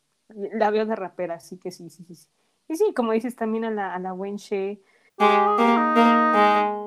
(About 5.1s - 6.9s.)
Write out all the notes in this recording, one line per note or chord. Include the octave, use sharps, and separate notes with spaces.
G#3 G4
G#4
A#3 G4
D#4
A#3
G#3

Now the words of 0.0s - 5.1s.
la veo de rapera, así que sí, sí, sí, sí. Y sí, como dices también a la, a la Wenche,